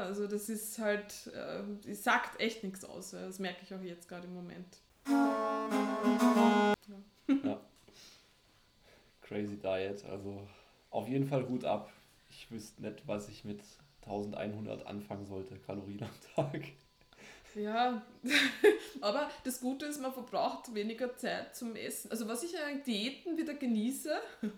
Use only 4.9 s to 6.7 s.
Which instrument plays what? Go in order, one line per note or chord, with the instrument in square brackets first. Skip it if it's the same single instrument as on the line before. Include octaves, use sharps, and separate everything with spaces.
[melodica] A#3 [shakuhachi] C#4
[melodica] A3
[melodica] G#3 [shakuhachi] C4
[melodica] A3
[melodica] G#3 [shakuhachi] B3
[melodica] A3 [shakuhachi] B3
[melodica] G#3 [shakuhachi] A#3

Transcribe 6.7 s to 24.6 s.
Ja. ja. Crazy Diet. Also auf jeden Fall Hut ab. Ich wüsste nicht, was ich mit 1100 anfangen sollte, Kalorien am Tag. Ja, aber das Gute ist, man verbraucht weniger Zeit zum Essen. Also was ich an Diäten wieder genieße,